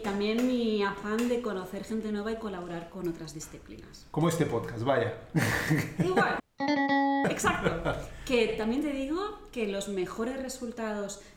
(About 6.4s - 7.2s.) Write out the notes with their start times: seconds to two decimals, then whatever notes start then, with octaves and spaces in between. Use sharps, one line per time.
6.60 C#4
6.68 D4
6.76 C#4
6.89 C#4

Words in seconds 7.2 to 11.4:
exacto. Que también te digo que los mejores resultados,